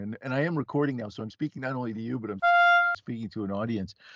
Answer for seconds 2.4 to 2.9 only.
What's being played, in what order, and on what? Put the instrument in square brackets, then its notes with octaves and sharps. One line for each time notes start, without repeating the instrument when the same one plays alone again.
[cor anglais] F5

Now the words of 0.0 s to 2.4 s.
And and I am recording now, so I'm speaking not only to you, but I'm